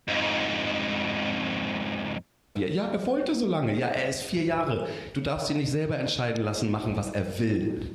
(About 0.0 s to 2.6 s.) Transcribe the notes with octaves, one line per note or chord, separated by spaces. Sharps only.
F2 G#2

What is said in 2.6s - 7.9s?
wie er. Ja, er wollte so lange. Ja, er ist vier Jahre. Du darfst ihn nicht selber entscheiden lassen, machen, was er will.